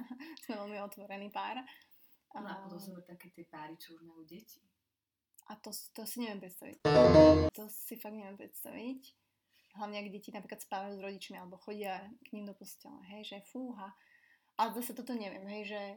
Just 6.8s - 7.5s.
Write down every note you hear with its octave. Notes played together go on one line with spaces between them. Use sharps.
D3
B2
F2
D#3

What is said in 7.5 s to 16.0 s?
To si fakt neviem predstaviť. Hlavne, ak deti napríklad spávajú s rodičmi alebo chodia k ním do postele, hej, že fúha. Ale zase toto neviem, hej, že,